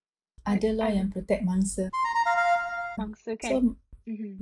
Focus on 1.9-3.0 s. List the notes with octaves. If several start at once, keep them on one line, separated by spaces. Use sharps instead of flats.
C6
A#5
A#5
F5
F5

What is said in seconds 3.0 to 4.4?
Mangsa So kan. Mhm.